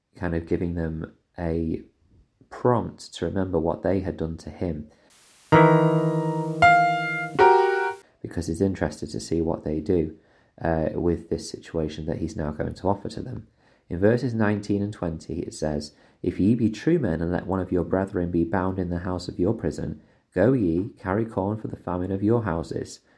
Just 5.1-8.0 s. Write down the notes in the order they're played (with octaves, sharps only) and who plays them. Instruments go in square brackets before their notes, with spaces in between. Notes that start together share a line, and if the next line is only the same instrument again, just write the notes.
[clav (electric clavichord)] D#3 E3 E4 [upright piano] A#5
[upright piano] F5
F#4 G4 A#4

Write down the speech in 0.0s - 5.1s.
kind of giving them a prompt to remember what they had done to him